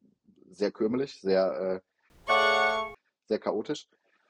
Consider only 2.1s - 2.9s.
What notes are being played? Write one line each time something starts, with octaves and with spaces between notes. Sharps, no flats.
A3 G#4 C#5 D5 F5 F#5 C#6